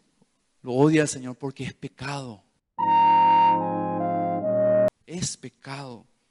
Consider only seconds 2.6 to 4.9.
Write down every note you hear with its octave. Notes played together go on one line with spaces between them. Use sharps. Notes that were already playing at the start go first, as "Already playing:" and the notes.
G#2 F3 C4 D#4 A#5
G#5
F5
A#2 G3 C#4 D#5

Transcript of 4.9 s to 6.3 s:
es pecado.